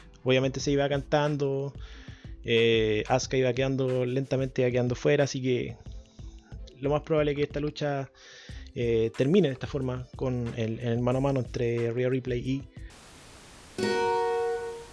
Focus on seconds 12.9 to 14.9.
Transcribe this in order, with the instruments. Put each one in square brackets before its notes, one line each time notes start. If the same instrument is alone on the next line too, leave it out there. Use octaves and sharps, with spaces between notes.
[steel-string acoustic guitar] F#4 A#4